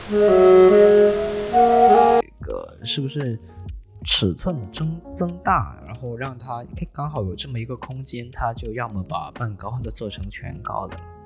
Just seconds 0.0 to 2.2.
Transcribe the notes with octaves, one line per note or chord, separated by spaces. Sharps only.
G#3
D#5
F#3 E5
G#3 D#5
E5
A#3 F#5
E5
F#5
G#3
A#3 G#5